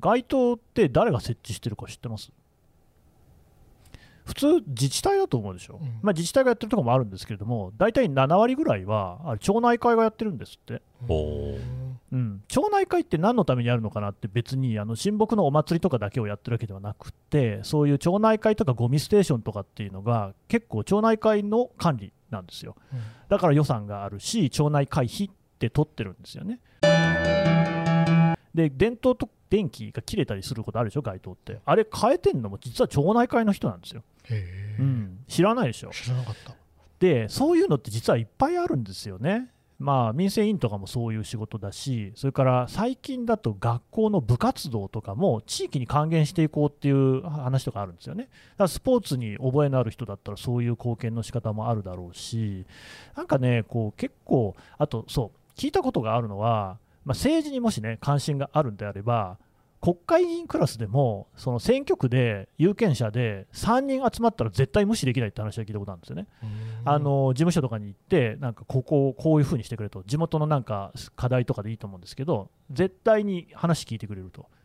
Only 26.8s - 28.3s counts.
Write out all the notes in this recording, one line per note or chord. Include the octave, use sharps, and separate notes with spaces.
E3 D5
E2
G3
E3
E3
E3
E3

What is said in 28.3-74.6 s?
で電灯と電気が切れたりすることあるでしょ街灯って。あれ変えてんのも実は町内会の人なんですよ、うん、知らないでしょ。知らなかった。でそういうのって実はいっぱいあるんですよね。まあ、民生委員とかもそういう仕事だし、それから最近だと学校の部活動とかも地域に還元していこうっていう話とかあるんですよね。だからスポーツに覚えのある人だったらそういう貢献の仕方もあるだろうし、なんかね、こう結構、あとそう、聞いたことがあるのは、まあ、政治にもしね、関心があるんであれば、国会議員クラスでも、その選挙区で有権者で3人集まったら絶対無視できないって話は聞いたことあるんですよね。あの事務所とかに行って、なんかここをこういうふうにしてくれと、地元のなんか課題とかでいいと思うんですけど、絶対に話聞いてくれると、